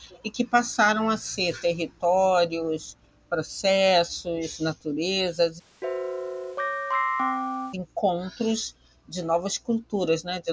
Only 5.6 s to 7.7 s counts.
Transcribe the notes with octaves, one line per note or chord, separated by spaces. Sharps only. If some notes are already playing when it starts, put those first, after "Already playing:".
F#4 B4 C5 E5
C#5 D6 G6 A#6
C6 D6 E6 A#6 C7
C4 G5 D6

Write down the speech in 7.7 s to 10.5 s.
encontros de novas culturas, né, de